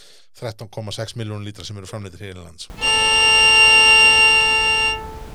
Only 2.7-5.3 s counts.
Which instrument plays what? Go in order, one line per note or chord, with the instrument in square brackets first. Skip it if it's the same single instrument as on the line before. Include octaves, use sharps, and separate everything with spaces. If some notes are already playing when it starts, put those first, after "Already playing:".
[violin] A4 F7